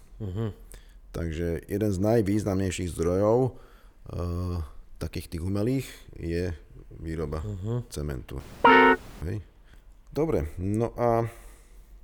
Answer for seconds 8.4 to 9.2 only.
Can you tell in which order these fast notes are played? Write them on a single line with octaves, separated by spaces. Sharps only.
A#4 C4 A4 F#4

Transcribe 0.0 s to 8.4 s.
Uh-huh. Takže jeden z najvýznamnejších zdrojov uh, takých tých umelých je výroba uh-huh. cementu.